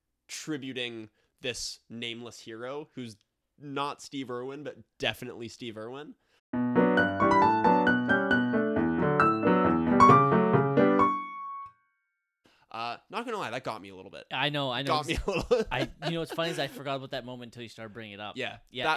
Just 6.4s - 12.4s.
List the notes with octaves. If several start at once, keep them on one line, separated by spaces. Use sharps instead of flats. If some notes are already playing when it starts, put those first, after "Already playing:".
B2
F#3 B3 D4
G2 F#6
E3 G3 D4 C#6
B5
A2 A5
F#3 B3 D4 A5
B2 F#6
G3 C#4 G6
B2 F#6
A3 D4
E2
D3 F#3
A2 E6
F#3 B3 D4
E2
B2 G3
C#6
C#3 D6
F#3 A3
C#3
G3 B3 D4
C#6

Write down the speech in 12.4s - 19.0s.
Uh, not gonna lie, that got me a little bit. I know. I know. Got me a little. I. You know what's funny is I forgot about that moment until you started bringing it up. yeah, Yeah.